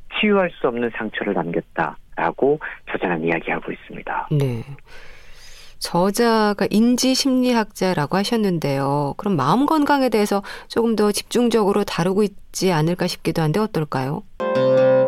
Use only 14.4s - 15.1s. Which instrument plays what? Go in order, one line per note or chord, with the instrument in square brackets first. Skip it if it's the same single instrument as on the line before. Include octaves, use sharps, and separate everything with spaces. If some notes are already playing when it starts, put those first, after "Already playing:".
Already playing: [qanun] G3 A3 F4 A4 C5
C3
G3